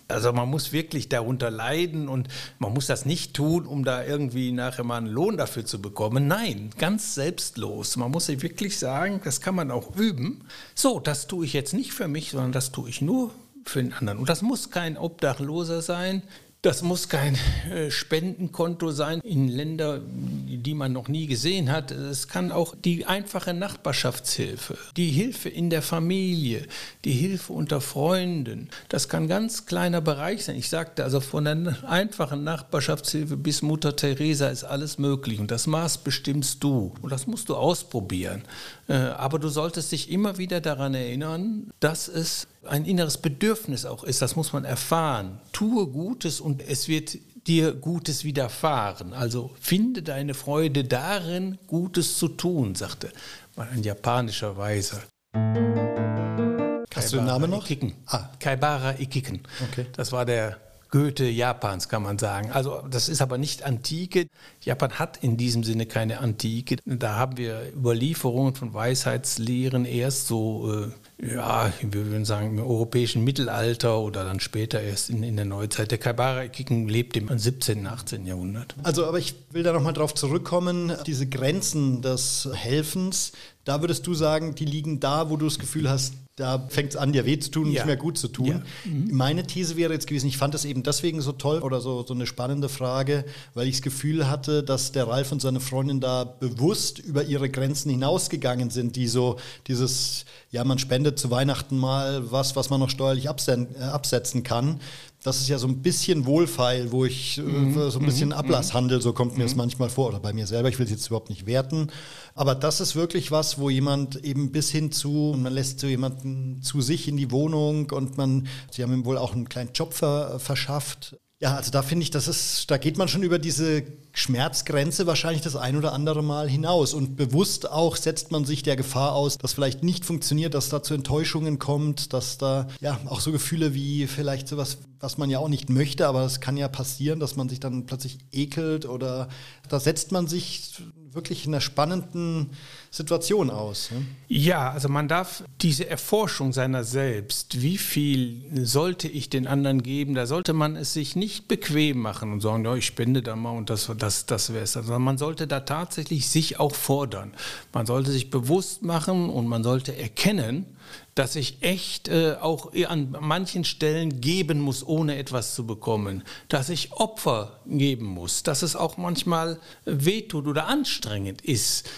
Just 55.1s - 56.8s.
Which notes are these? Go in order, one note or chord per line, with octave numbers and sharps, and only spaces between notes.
A2
A#3
D4
A2
E3
A#3
D4